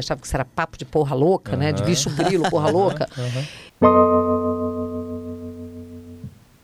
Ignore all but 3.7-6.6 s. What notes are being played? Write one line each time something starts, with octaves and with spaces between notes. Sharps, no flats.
F#2 B3 A4 D#5 C6 D#6